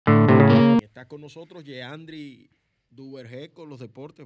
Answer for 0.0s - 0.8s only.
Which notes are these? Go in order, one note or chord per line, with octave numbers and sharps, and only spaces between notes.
A2 D3
A2 C3
C#3
A#3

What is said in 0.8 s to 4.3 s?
está con nosotros Yeandri Duberge con los deportes.